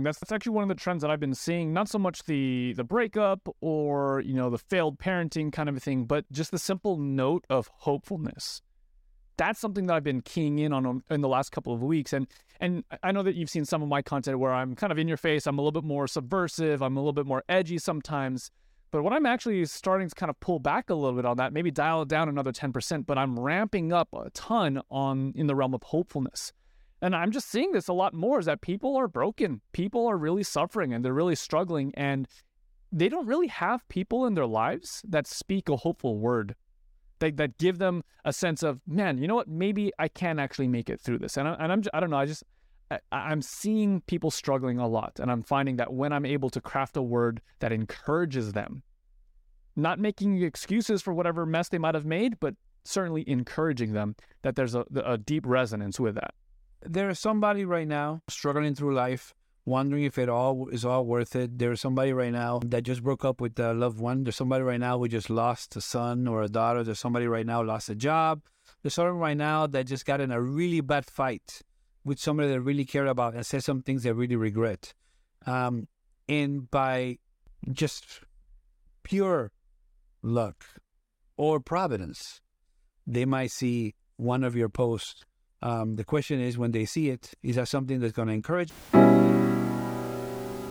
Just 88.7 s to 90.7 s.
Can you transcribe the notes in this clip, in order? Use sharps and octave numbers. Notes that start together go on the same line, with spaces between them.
B2 G3 C#4 E4